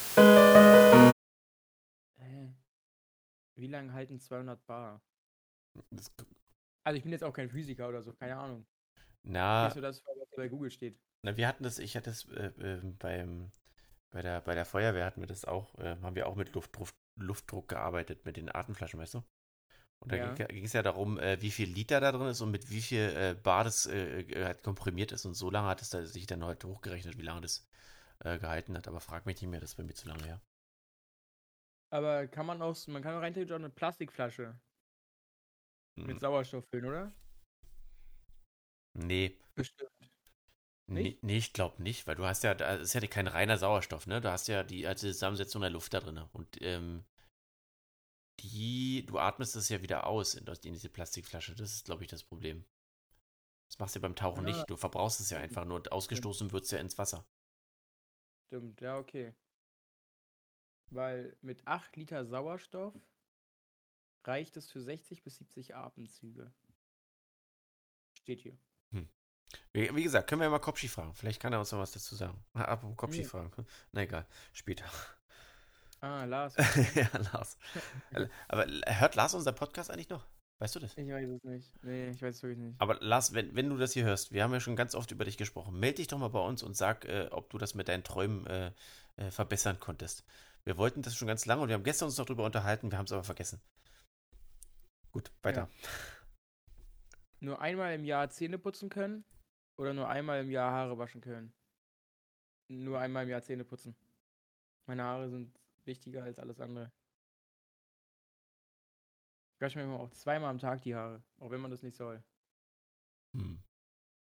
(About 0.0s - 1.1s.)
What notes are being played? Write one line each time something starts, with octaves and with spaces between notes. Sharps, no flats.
G#3 B4
D5
G#3 D#5
B4
B2 A#4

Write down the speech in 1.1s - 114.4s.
Hä? Wie lange halten 200 Bar? Das, Also, ich bin jetzt auch kein Physiker oder so, keine Ahnung. na, Nicht so das, was bei Google steht. na, wir hatten das, ich hatte es äh, äh, beim, Bei der, bei der Feuerwehr hatten wir das auch, äh, haben wir auch mit Luftdruck, Luftdruck gearbeitet, mit den Atemflaschen, weißt du? Und da Ja. ging es ja darum, äh, wie viel Liter da drin ist und mit wie viel äh, Bar das äh, äh, halt komprimiert ist. Und so lange hat es da sich dann heute hochgerechnet, wie lange das äh, gehalten hat. Aber frag mich nicht mehr, das ist bei mir zu lange her. Aber kann man auch, man kann auch rein theoretisch auch eine Plastikflasche Mhm. mit Sauerstoff füllen, oder? Nee, Bestimmt. nee, Nicht? nee, ich glaube nicht, weil du hast ja, da ist ja kein reiner Sauerstoff, ne? Du hast ja die alte Zusammensetzung der Luft da drin. Und ähm, die, du atmest das ja wieder aus in, das- in diese Plastikflasche. Das ist, glaube ich, das Problem. Das machst du beim Tauchen Ja. nicht. Du verbrauchst es ja einfach nur. und Ausgestoßen wird es ja ins Wasser. Stimmt, ja, okay. Weil mit 8 Liter Sauerstoff reicht es für 60 bis 70 Atemzüge. Steht hier. Wie, wie gesagt, können wir ja mal Kopschi fragen. Vielleicht kann er uns noch was dazu sagen. Ab um Kopschi Nee. fragen. Na egal, später. Ah, Lars. ja, Lars. Aber hört Lars unser Podcast eigentlich noch? Weißt du das? Ich weiß es nicht. Nee, ich weiß es wirklich nicht. Aber Lars, wenn, wenn du das hier hörst, wir haben ja schon ganz oft über dich gesprochen, melde dich doch mal bei uns und sag, äh, ob du das mit deinen Träumen äh, äh, verbessern konntest. Wir wollten das schon ganz lange und wir haben gestern uns noch drüber unterhalten, wir haben es aber vergessen. Gut, weiter. Nur einmal im Jahr Zähne putzen können oder nur einmal im Jahr Haare waschen können? Nur einmal im Jahr Zähne putzen. Meine Haare sind wichtiger als alles andere. Ich wasche mir immer auch zweimal am Tag die Haare, auch wenn man das nicht soll. Hm.